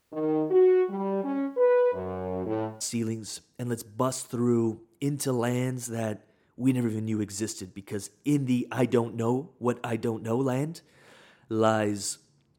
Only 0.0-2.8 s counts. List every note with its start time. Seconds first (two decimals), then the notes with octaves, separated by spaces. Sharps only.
0.12 D#3
0.50 F#4
0.89 G3
1.24 C#4
1.57 B4
1.93 F#2
2.46 A2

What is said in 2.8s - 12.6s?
ceilings, and let's bust through into lands that we never even knew existed because in the I don't know what I don't know land lies